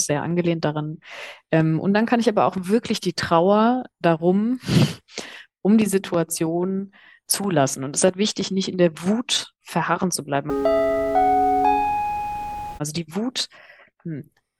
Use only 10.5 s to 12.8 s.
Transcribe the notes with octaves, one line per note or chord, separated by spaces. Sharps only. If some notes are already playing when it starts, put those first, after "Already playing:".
Already playing: C#4 G#4
E5
F#5
G#5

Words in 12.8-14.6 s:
Also die Wut hm,